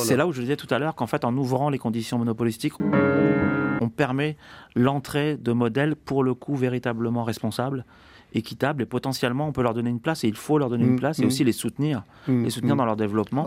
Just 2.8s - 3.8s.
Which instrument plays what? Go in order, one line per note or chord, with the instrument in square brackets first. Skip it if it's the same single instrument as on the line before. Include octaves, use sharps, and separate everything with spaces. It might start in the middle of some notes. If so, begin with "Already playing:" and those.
Already playing: [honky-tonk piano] G2 D#3 G#3
[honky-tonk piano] G2 [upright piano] C#3 C#4
[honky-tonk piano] D#3 G#3
G#1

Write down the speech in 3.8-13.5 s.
on permet l'entrée de modèles, pour le coup, véritablement responsables équitable et potentiellement on peut leur donner une place et il faut leur donner une place et aussi les soutenir, les soutenir dans leur développement.